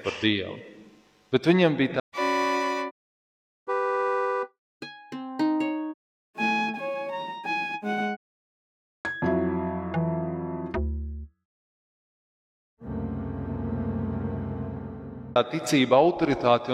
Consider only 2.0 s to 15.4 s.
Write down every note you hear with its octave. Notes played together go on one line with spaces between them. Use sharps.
C#4 F#4 D5 B5
G4 B4
G#5
C4
D#4
C#5
A3 G#5
C#5 G#5
A#5
G#5
G#3 F#5
G#6
F2 F#3 E4
E3
D2
C#2 F#2 C3 A3 A#3